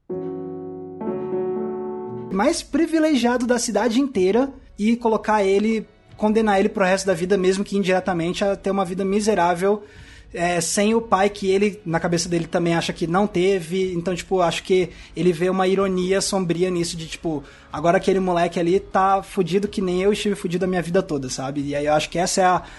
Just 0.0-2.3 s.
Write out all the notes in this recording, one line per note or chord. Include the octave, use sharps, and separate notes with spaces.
F#2 E3 F#3
A3
D2 D3 F#3
F#3
A3
E2 B2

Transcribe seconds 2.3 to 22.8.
mais privilegiado da cidade inteira e colocar ele, condenar ele pro resto da vida, mesmo que indiretamente, a ter uma vida miserável. é, sem o pai que ele, na cabeça dele, também acha que não teve. Então, tipo, acho que ele vê uma ironia sombria nisso de, tipo, agora aquele moleque ali tá fudido que nem eu estive fudido a minha vida toda, sabe? E aí eu acho que essa é a,